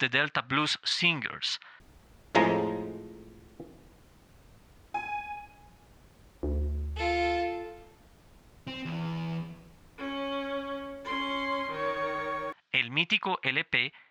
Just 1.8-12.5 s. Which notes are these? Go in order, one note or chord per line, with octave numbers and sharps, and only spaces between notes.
F2 A2 F3 G#3 A#5
G#5
D2
F4 A4
C4
E2 E3
C#4
C#4 C6
D#3 C#5